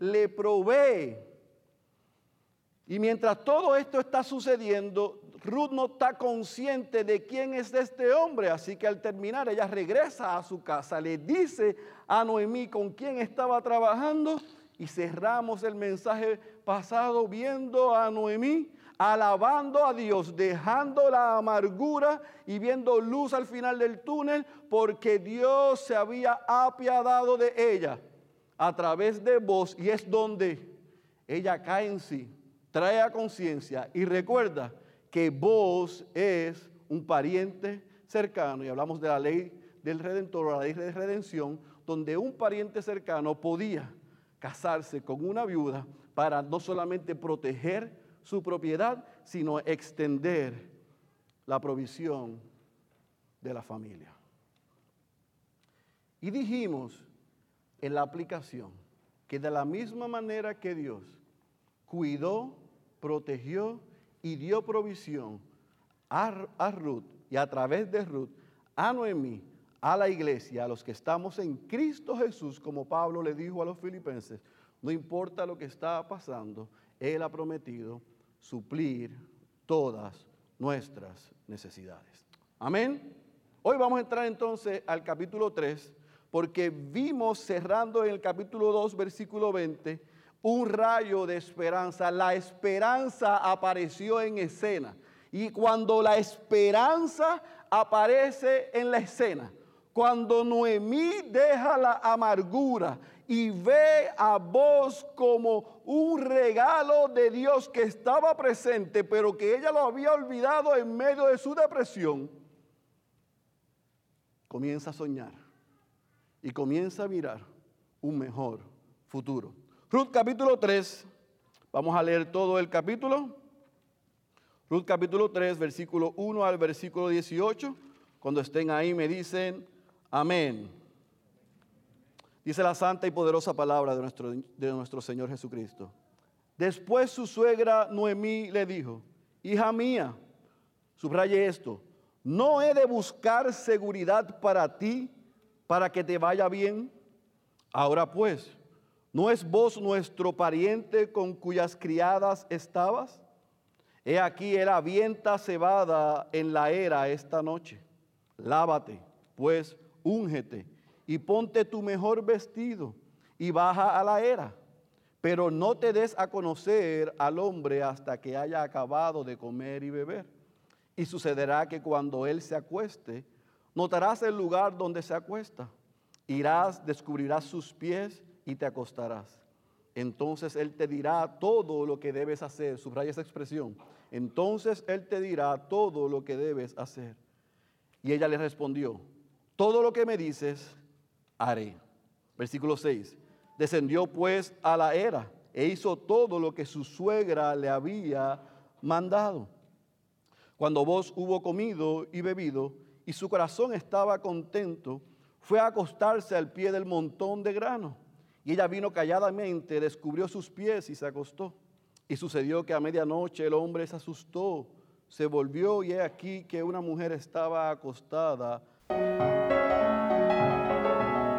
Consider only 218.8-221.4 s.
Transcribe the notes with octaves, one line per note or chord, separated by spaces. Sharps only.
F#3 D#5 F#5
C#3 D#5 F#5
C#4 C#5 E5
D#5 F#5
A3
F#3 D#5 F#5
E5 G#5
C#3
D#5 F#5
F#5
G#3 C#5 E5
A4 C#5
B2 E5 G#5
D#5 F#5